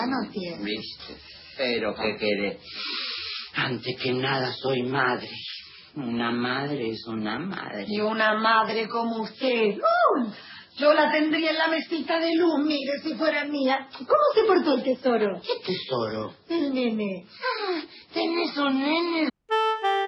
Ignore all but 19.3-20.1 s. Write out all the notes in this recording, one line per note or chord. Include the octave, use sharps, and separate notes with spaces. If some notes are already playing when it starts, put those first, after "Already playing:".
A4
G4